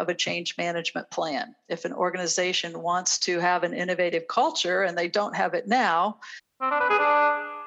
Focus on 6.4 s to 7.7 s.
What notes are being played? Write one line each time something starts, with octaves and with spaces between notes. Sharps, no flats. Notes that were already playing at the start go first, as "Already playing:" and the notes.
C4
D4
B4
G#4
D4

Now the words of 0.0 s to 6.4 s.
of a change management plan. If an organization wants to have an innovative culture and they don't have it now,